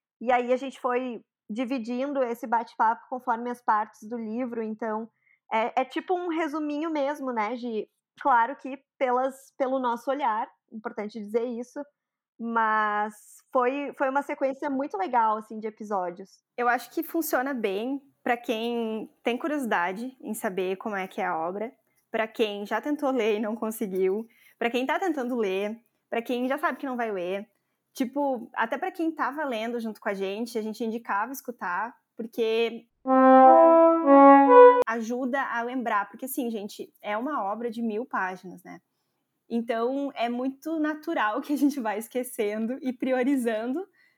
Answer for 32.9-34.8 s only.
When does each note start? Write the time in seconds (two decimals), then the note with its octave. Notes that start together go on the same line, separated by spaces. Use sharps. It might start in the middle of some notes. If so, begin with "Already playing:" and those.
33.08 C4
33.47 E4
34.05 C#4
34.48 B4